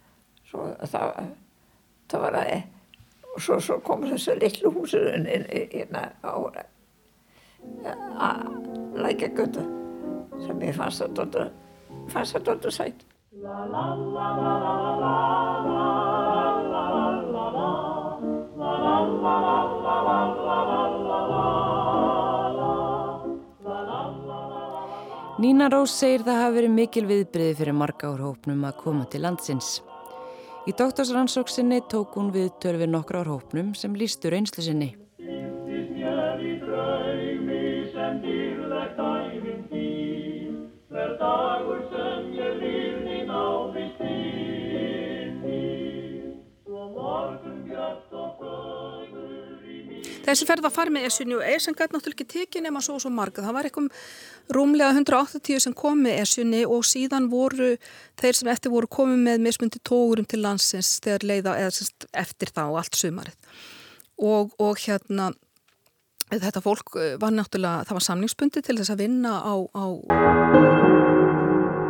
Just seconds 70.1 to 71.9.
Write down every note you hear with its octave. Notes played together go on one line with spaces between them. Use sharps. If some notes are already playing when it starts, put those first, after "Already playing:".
Already playing: E2 G#4
E2
D#3 C5
F#3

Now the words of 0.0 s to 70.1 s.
svo það, það var að og svo, svo kom þessu litlu húsur hérna á að lækja götu sem ég fannst það dóttu, fannst það dóttu sætt. Nína Rós segir það hafi verið mikil viðbriði fyrir marga ár hópnum að koma til landsins. Í doktorsrannsóksinni tók hún við törfið nokkra ár hópnum sem lístur einslu sinni. Þessi ferð að fara með Esjunni og Esjun gæti náttúrulega ekki tekið nema svo og svo marga. Það var eitthvað rúmlega 180 sem kom með Esjunni og síðan voru þeir sem eftir voru komið með mismundi tógurum til landsins þegar leiða eftir og allt sumarið. Og, og hérna þetta fólk var náttúrulega, það var samningsbundi til þess að vinna á, á